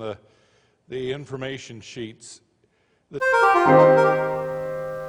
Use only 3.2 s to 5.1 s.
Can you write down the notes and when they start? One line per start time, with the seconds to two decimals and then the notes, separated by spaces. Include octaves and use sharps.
3.21 C5
3.33 A#4
3.43 G4
3.54 F4
3.65 D#3 C4 D#4 G4 C5 D#5
3.78 D#4
3.97 A#4
4.04 G4